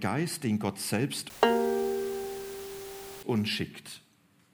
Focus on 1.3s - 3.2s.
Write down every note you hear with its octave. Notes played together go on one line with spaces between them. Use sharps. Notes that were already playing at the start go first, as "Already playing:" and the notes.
A#3 G4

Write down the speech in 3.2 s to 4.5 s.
uns schickt.